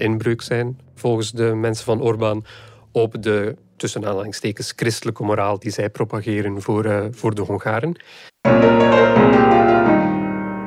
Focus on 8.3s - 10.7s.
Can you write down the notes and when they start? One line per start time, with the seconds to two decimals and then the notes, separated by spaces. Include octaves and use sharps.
8.45 C2 A#2 C#4
8.62 A#4
8.80 C#5
8.92 C5
8.98 A#4
9.16 C2 A#2 G#4
9.33 G4
9.51 F4
9.68 F4
9.86 G2 D#3 D#4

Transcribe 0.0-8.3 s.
inbreuk zijn, volgens de mensen van Orbán, op de tussen aanhalingstekens christelijke moraal die zij propageren voor, uh, voor de Hongaren.